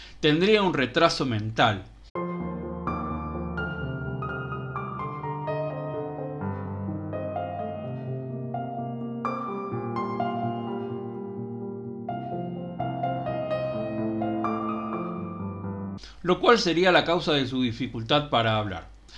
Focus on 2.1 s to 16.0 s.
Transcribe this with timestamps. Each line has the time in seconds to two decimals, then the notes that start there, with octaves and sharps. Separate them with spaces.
2.15 F3 C6
2.40 D#2
2.63 F3
2.87 D#2 D6
3.10 D#2
3.35 F3
3.57 D2 F6
3.81 C3
4.05 G3
4.22 D#6
4.28 C3 F6
4.52 G3 D#6
4.76 G3 D6
4.99 D3 C6
5.23 D3 A#5
5.47 D3 D#5
5.70 C4 D#5
5.94 D3
6.18 C4
6.41 G2
6.66 G2
6.88 D#3
7.13 C4 D#5
7.36 C4 F5
7.59 A3 D#5
7.83 C3
8.07 C3
8.30 A#3
8.54 C3 F5
8.78 A#3
9.01 A#3
9.25 C4 D6
9.48 G3
9.72 A#2
9.96 G3 C6
10.20 A#2 F5
10.43 A#2
10.67 G3
10.90 A#2
11.15 G3
11.37 A#2
11.61 G3
11.85 A#2
12.09 C2 F5
12.32 F3
12.56 C4
12.79 C2 F5
13.03 C4 F5
13.26 C2 D#5
13.50 C4 D#5
13.73 A2
13.98 A2
14.21 C4 F5
14.44 A3 D6
14.69 A3 D#6
14.93 F3 D6
15.16 G2
15.39 G2
15.64 G2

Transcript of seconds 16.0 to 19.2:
lo cual sería la causa de su dificultad para hablar.